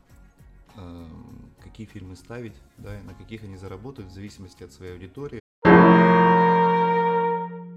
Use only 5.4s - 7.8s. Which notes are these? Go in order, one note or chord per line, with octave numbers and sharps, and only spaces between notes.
C2 F#2 A2 F3 G#4 A#4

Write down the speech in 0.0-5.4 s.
эм, какие фильмы ставить, да, и на каких они заработают, в зависимости от своей аудитории,